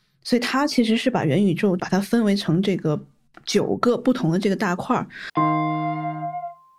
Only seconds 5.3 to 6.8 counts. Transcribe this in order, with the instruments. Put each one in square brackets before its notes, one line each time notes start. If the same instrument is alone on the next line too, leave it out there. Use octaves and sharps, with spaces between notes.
[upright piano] D#3 [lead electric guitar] F5 [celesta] C6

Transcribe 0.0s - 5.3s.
所以他其实是把元宇宙把它分为成这个九个不同的这个大块儿，